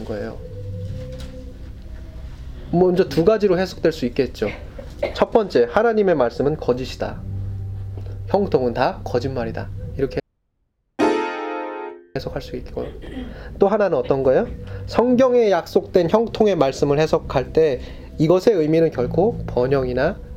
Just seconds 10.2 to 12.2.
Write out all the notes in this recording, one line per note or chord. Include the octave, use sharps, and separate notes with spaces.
C4 D#4 F4 G#4 A4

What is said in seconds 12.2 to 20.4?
해석할 수 있고 또 하나는 어떤 거예요? 성경에 약속된 형통의 말씀을 해석할 때 이것의 의미는 결코 번영이나